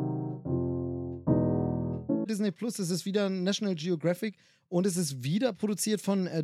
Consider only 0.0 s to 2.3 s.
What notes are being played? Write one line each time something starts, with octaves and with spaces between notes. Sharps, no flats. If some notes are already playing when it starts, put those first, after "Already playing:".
Already playing: C3 D#3 F#3
F2 C3 F3
E2 B2 G#3 B3 D#4
E3 A3 C#4